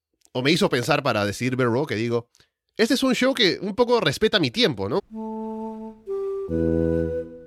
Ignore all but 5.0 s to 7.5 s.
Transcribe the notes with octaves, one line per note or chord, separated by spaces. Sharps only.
A3
G4
E2 B4